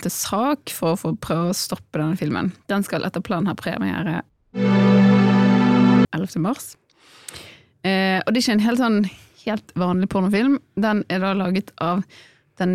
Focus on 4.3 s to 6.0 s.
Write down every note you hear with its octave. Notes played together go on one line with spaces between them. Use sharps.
B2 G3 B3 A4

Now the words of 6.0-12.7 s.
11. mars. Eh, og det er ikke en helt sånn helt vanlig pornofilm. Den er da laget av den